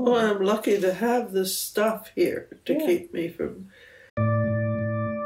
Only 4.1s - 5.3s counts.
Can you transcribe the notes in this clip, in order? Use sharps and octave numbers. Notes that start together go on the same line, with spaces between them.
A2 D5
A2
A2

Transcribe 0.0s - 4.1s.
Well, I'm lucky to have this stuff here to Yeah. keep me from